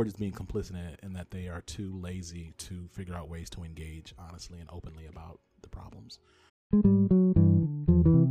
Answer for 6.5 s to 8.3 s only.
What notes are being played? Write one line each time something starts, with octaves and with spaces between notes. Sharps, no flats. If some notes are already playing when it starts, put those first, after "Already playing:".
G#3
G#2 G3
F#3
G2 E3
D3
E2 F3
E3
C3